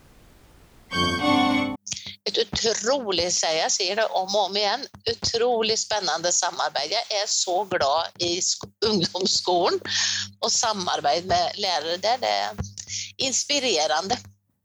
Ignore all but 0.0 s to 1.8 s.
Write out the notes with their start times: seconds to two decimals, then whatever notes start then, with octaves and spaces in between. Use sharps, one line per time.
0.92 G1 F2 A2 C#6 G6
1.23 F#1 G#2 C4 D4 F#5 C#6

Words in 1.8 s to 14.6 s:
et utrolig, jeg sier det om og om igjen, utrolig spennende samarbeid. Jeg er så glad i ungdomsskolen og samarbeid med lærere der. Det er inspirerende.